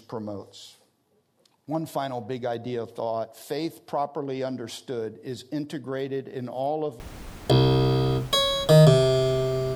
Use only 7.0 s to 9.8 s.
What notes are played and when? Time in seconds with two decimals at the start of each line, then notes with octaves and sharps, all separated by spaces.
7.50 C2
8.33 C#5
8.69 D#3
8.87 C3